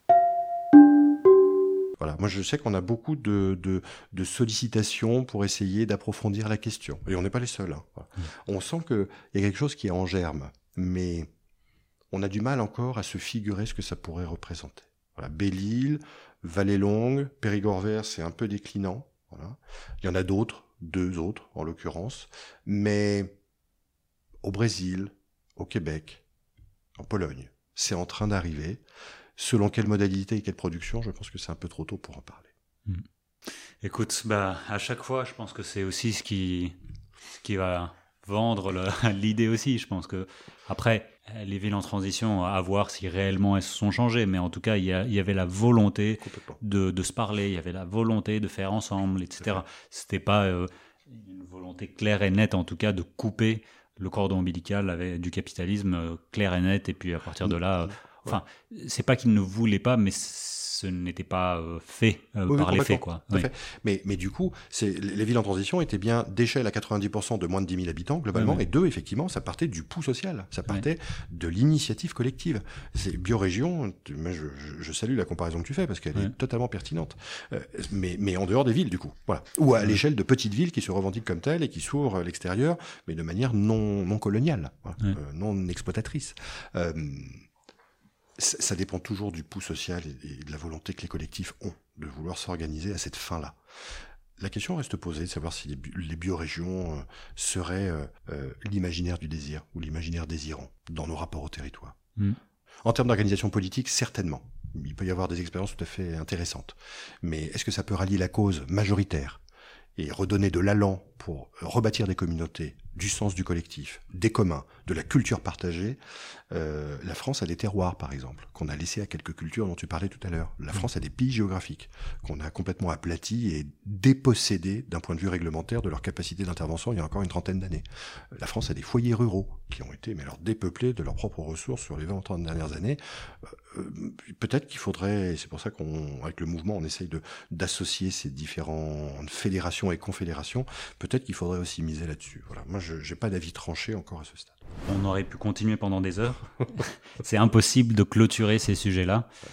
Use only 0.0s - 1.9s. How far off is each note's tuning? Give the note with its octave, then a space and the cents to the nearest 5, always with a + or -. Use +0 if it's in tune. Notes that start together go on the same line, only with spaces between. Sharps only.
F5 -15
D4 -10
G4 -45